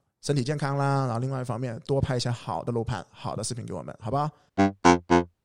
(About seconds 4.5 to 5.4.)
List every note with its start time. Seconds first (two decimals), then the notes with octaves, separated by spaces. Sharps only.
4.58 G2
4.84 F2
5.11 F2